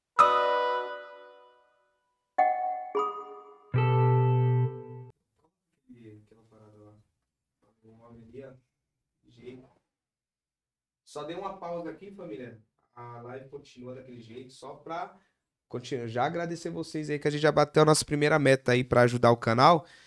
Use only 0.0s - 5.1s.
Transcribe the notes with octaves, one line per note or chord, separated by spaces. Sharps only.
D4 F#4 B4 D#5 D#6 E6
D#5 F#5 G5
G#4 B5 D#6
B2 G4 A4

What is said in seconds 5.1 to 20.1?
E aquela parada lá. O nome ali, ó. Jeito. Só dei uma pausa aqui, família. A live continua daquele jeito, só pra continuar. Já agradecer vocês aí que a gente já bateu a nossa primeira meta aí pra ajudar o canal.